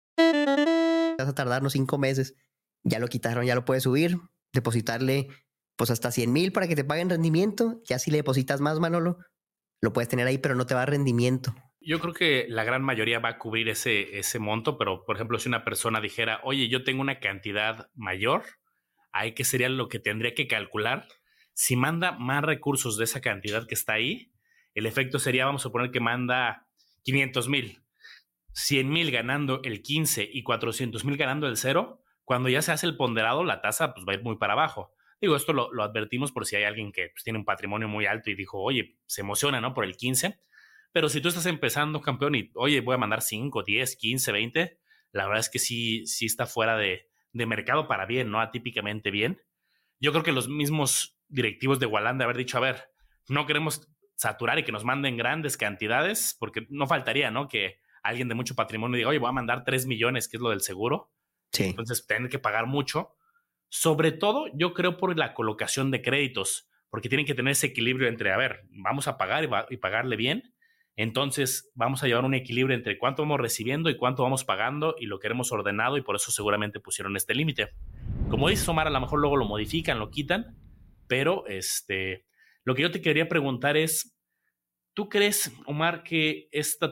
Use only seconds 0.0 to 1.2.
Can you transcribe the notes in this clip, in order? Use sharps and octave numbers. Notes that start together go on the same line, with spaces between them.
E4
D4
C#4
D4
E4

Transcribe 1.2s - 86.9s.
vas a tardar, no cinco meses. Ya lo quitaron, ya lo puedes subir, depositarle pues hasta 100 mil para que te paguen rendimiento. Ya si le depositas más, Manolo, lo puedes tener ahí, pero no te va a rendimiento. Yo creo que la gran mayoría va a cubrir ese, ese monto, pero por ejemplo, si una persona dijera, oye, yo tengo una cantidad mayor, ahí que sería lo que tendría que calcular. Si manda más recursos de esa cantidad que está ahí, el efecto sería, vamos a poner que manda 500 mil, 100 mil ganando el 15 y 400 mil ganando el 0, cuando ya se hace el ponderado, la tasa pues va a ir muy para abajo. Digo, esto lo, advertimos por si hay alguien que pues, tiene un patrimonio muy alto y dijo, oye, se emociona, ¿no? Por el 15. Pero si tú estás empezando, campeón, y oye, voy a mandar 5, 10, 15, 20, la verdad es que sí, sí está fuera de, de mercado para bien, ¿no? Atípicamente bien. Yo creo que los mismos directivos de Walland de haber dicho, a ver, no queremos saturar y que nos manden grandes cantidades, porque no faltaría, ¿no? Que alguien de mucho patrimonio diga, oye, voy a mandar 3 millones, que es lo del seguro. Sí. Entonces, tienen que pagar mucho. Sobre todo, yo creo por la colocación de créditos, porque tienen que tener ese equilibrio entre, a ver, vamos a pagar y, pagarle bien. Entonces, vamos a llevar un equilibrio entre cuánto vamos recibiendo y cuánto vamos pagando y lo queremos ordenado y por eso seguramente pusieron este límite. Como dice Omar, a lo mejor luego lo modifican, lo quitan, pero este, lo que yo te quería preguntar es, ¿tú crees, Omar, que esta